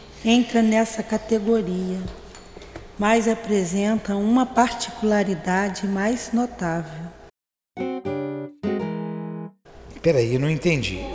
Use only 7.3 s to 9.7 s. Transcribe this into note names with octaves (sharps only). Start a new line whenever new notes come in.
C4 F#4 F#5
C#3 D4 G4
G#3 A3 C4 F#4
E3 G#3 A#4